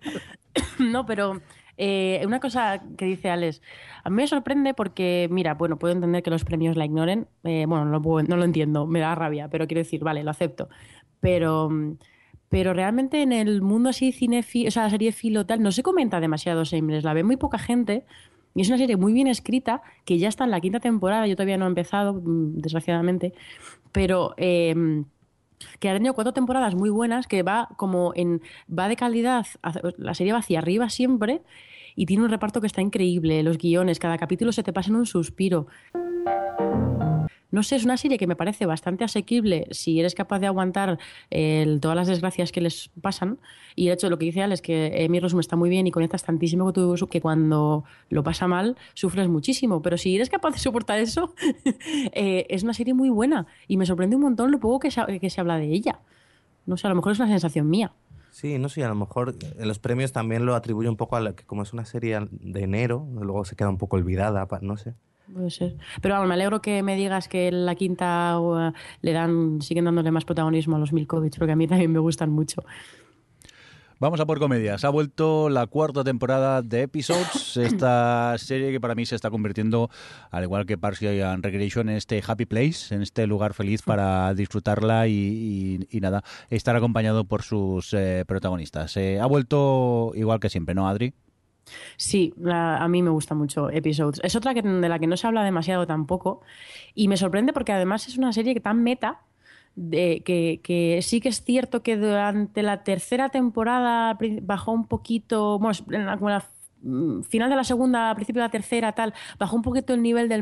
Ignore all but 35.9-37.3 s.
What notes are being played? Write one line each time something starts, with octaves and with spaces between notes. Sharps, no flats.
F4
D5 F5 G5
G3 E4 A#4 D5
F2 B2 A3 C4
A2 D#3 F5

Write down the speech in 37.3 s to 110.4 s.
No sé, es una serie que me parece bastante asequible si eres capaz de aguantar todas las desgracias que les pasan. Y de hecho, lo que dice Al es que Amy Rossum está muy bien y conectas tantísimo con tu que cuando lo pasa mal sufres muchísimo. Pero si eres capaz de soportar eso, eh, es una serie muy buena. Y me sorprende un montón lo poco que se, que se habla de ella. No sé, a lo mejor es una sensación mía. Sí, no sé, a lo mejor en los premios también lo atribuye un poco a que como es una serie de enero, luego se queda un poco olvidada, no sé. Puede ser. Pero vamos, me alegro que me digas que la quinta uh, le dan, siguen dándole más protagonismo a los Milkovich, porque a mí también me gustan mucho. Vamos a por comedias. Ha vuelto la cuarta temporada de Episodes, esta serie que para mí se está convirtiendo, al igual que Parks and Recreation, en este happy place, en este lugar feliz para disfrutarla y, nada, estar acompañado por sus eh, protagonistas. Eh, ha vuelto igual que siempre, ¿no, Adri? Sí, a mí me gusta mucho Episodes. Es otra que, de la que no se habla demasiado tampoco y me sorprende porque además es una serie que tan meta de, que, que, sí que es cierto que durante la tercera temporada bajó un poquito, bueno, en la, final de la segunda, principio de la tercera, tal, bajó un poquito el nivel del